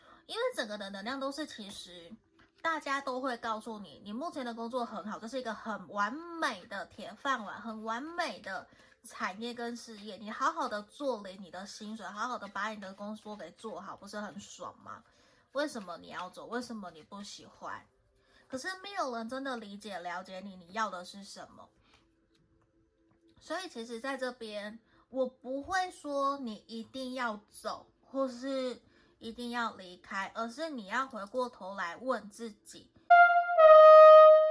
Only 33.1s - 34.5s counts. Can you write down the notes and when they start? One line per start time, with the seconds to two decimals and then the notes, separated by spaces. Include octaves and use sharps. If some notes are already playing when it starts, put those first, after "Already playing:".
Already playing: F5
33.58 D#5